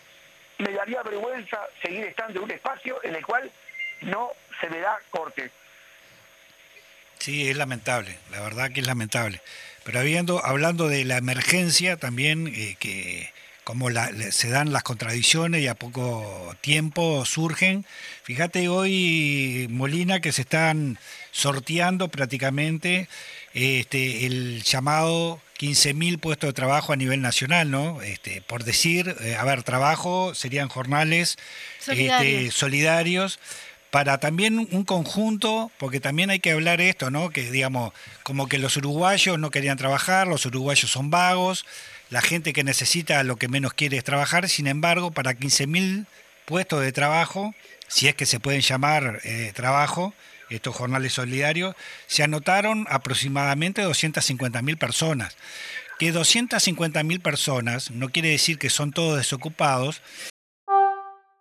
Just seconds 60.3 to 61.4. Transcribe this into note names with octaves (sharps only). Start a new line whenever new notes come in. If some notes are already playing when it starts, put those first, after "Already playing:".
G4